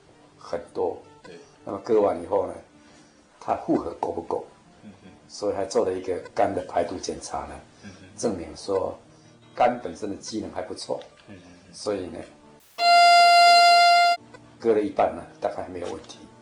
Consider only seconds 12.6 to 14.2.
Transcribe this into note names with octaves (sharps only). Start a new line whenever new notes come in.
F5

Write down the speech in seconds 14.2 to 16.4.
割了一半呢，大概还没有问题。